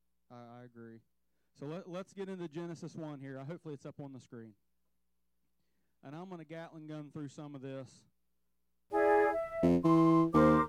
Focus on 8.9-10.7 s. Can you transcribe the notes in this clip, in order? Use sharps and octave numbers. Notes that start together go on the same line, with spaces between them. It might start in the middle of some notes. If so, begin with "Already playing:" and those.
E4 G#4 D5
E5
F2
E3 C6
D#2 A#4 C5 D6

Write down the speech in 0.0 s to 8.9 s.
I, I agree. So let, let's get into Genesis 1 here. Hopefully it's up on the screen. And I'm going to Gatling gun through some of this.